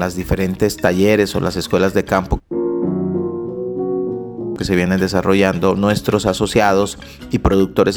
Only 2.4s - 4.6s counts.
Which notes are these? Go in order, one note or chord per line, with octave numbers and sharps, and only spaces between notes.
F3 A#3 C#4 F4
F#2 D#3 F#3
F3 A#3 F4
B2 F#3 B3
C#3 F#3 B3 F#4
A#2 F3 A#3
A#2 F3 G#3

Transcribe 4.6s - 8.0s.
que se vienen desarrollando nuestros asociados y productores